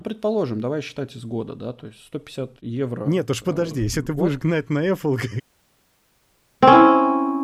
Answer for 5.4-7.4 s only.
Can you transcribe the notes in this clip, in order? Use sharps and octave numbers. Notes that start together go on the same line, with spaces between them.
C4 C#4 E4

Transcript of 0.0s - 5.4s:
Ну, предположим, давай считать из года, да, то есть 150 евро. Нет, уж подожди, если ты будешь гнать на Apple,